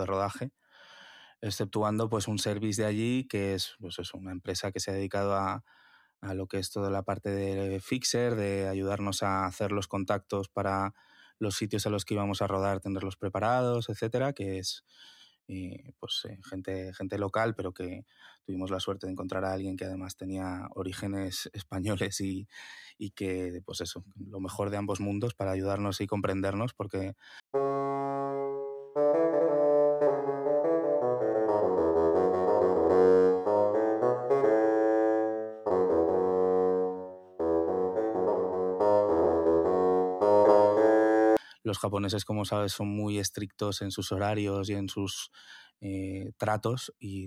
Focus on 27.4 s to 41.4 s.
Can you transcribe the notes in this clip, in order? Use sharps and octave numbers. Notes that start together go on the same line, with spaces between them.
C#3
D3
E3
D3
E3
D3
D3
C#3
C#3
D3
E3
D3
B2
A2
A2
G#2
F#2
E2
E2
F#2
F#2
G#2
F#2
E2
F#2
G#2
A2
B2
C#3
A2
G#2
F#2
E2
F#2
E2
F#2
A2
F#2
G#2
F#2
F#2
G#2
E2
F#2
E2
E2
F#2
G#2
A2
G#2
A2